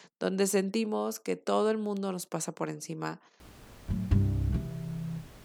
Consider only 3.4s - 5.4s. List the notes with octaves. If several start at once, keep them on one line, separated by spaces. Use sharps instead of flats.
F#2 A2
C2 G2
C3 E3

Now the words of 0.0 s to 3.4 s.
donde sentimos que todo el mundo nos pasa por encima,